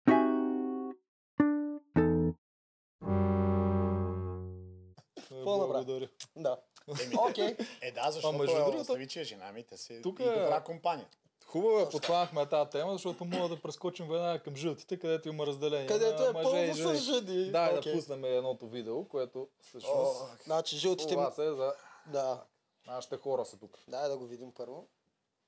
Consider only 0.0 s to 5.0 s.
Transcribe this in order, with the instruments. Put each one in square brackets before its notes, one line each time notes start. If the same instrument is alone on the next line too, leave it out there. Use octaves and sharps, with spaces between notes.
[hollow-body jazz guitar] C4 D#4 F#4 G4 E5 G#5
D4
E2 D#4 A4
[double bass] F#2 [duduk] G3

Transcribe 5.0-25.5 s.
Да правя? Благодаря. Да. Окей. Е, да, защото между е, другото- че е жена ми, те си Тук и е- добра компания. Хубаво е, подхванахме тази тема, защото мога да прескочим веднага към жълтите, където има разделение. Където на е пълно с жени. Дай Окей. да пуснем едното видео, което всъщност Значи жълтите това се е за Да. нашите хора са тук. Дай да го видим първо.